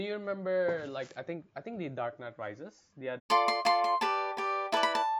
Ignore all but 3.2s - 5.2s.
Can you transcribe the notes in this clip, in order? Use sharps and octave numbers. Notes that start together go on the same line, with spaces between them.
F4 A4 D5 C6
C6
F4 A4 D5 C6
C6
G4 B4 D5 A5
G4 B4 D5
E4 B4 D5 A5
B5
A5